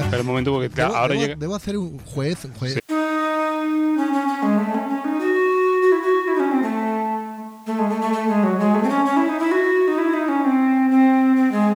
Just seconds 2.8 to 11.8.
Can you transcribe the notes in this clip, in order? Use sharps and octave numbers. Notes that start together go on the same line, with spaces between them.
D#4
C#4
C#4
C#4
G#3
A3
C#4
C#4
D#4
F#4
F#4
E4
F#4
E4
D#4
C#4
C4
A3
A3
G#3
A3
A3
A3
G#3
F#3
G#3
A3
C4
C#4
C#4
E4
D#4
E4
F#4
D#4
E4
D#4
C#4
C4
C4
C4
G#3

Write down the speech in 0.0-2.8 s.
Espera un momento porque debo, ahora debo, llega. debo hacer un juez. juez Sí.